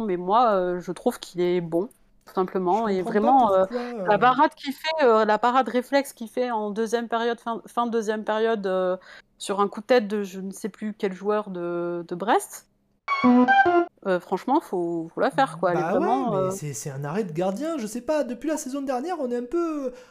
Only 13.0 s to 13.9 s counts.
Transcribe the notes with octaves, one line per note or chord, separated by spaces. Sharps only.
C#6
B3
G5
F4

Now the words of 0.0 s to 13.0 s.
Mais moi, je trouve qu'il est bon tout simplement. Et vraiment, euh, la euh, parade qui fait, euh, la parade réflexe qui fait en deuxième période, fin, fin deuxième période, sur un coup de tête de je ne sais plus quel joueur de, de Brest.